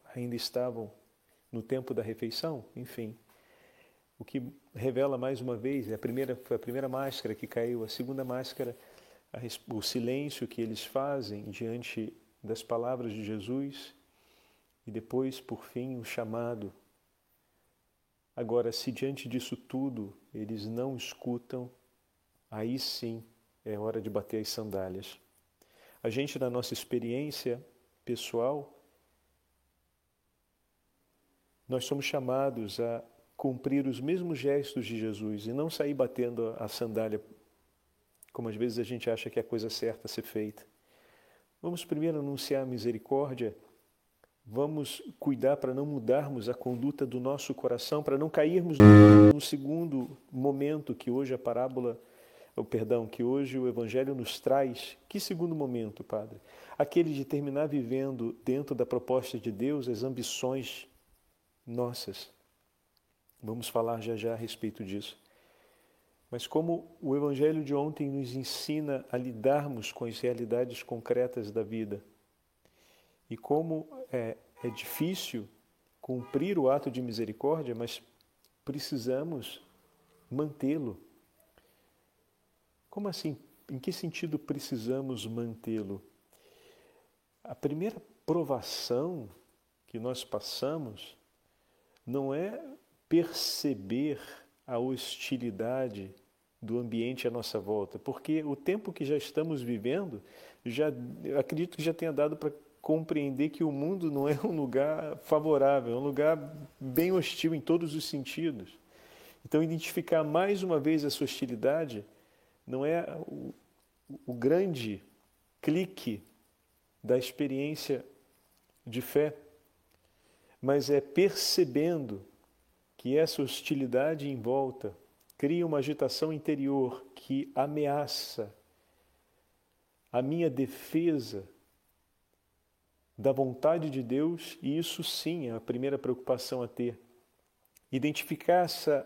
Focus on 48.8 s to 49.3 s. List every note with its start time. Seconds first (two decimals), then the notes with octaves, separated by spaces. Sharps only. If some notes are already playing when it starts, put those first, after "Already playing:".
Already playing: G#2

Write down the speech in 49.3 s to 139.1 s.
no segundo momento que hoje a parábola, o perdão, que hoje o evangelho nos traz. Que segundo momento, Padre? Aquele de terminar vivendo dentro da proposta de Deus as ambições nossas. Vamos falar já já a respeito disso. Mas como o Evangelho de ontem nos ensina a lidarmos com as realidades concretas da vida e como é, é difícil cumprir o ato de misericórdia, mas precisamos mantê-lo. Como assim? Em que sentido precisamos mantê-lo? A primeira provação que nós passamos não é perceber a hostilidade do ambiente à nossa volta, porque o tempo que já estamos vivendo, já acredito que já tenha dado para compreender que o mundo não é um lugar favorável, é um lugar bem hostil em todos os sentidos. Então, identificar mais uma vez essa hostilidade não é o, o grande clique da experiência de fé, mas é percebendo que essa hostilidade em volta cria uma agitação interior que ameaça a minha defesa da vontade de Deus, e isso sim é a primeira preocupação a ter. Identificar essa